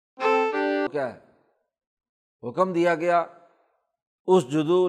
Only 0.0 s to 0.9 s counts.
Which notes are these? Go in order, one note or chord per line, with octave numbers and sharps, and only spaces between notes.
C4 A4
D4 G4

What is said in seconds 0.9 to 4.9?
کیا ہے؟ حکم دیا گیا، اس جدو